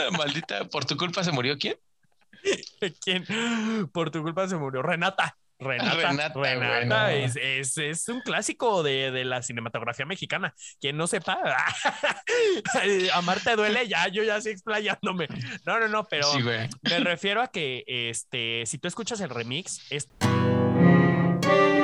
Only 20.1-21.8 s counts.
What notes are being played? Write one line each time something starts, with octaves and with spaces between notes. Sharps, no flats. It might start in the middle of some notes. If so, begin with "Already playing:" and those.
G2 B2 E3
C#3 F3
D4 G4 C#5